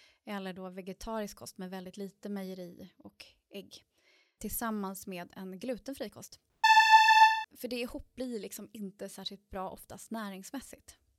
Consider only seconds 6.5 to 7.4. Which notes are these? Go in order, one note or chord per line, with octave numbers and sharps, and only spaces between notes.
A5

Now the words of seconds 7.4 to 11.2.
För det ihop blir liksom inte särskilt bra oftast näringsmässigt.